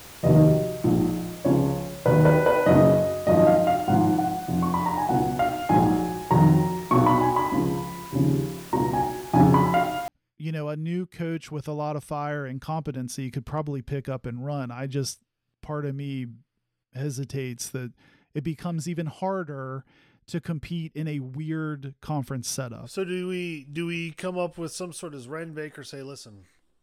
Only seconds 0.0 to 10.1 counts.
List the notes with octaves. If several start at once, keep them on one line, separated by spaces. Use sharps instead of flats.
F1 D#2 D#3 F#3 D#5
A#1 G#2 F3
C#2 C#3 F3 C#5
D#2 D#3 F#3 B4
B4
B4
F#1 F#2 C#3 D#5
G#1 F#2 F3 D#5
F5
F5
G#1 G#2 F3 F#5
F#5
F2 F3
C#6
B5
A#5
G#5
C#2 B2 F#3 F#5
F5
A#1 G#2 F#3 G#5
F2 D#3 F#3 A#5
B1 B2 F#3 C#6
B5
G#5
B5
C#2 C#3 F3
D#2 C#3 F3
C#2 B2 F#3 A#5
G#5
F2 C#3 F#3 G#5
B5
F5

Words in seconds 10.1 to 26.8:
you know, a new coach with a lot of fire and competency could probably pick up and run. I just, part of me hesitates that it becomes even harder to compete in a weird conference setup. So do we do we come up with some sort of Wren Baker say, listen,